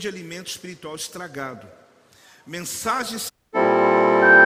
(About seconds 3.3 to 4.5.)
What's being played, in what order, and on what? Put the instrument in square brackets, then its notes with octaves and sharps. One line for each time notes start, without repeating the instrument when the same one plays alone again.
[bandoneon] A#2 G3 C4 E4 A4
[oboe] G5